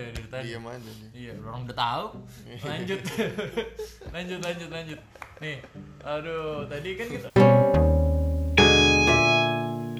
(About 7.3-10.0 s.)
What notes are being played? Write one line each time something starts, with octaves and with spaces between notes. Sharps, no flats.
B2 G3 C4 C#4
D#2
B2 D3 G#3 G#5
A#2 E5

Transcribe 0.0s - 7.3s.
dari tadi. Diam aja nih. Iya, orang udah tahu. Lanjut. lanjut, lanjut, lanjut. Nih, aduh, tadi kan kita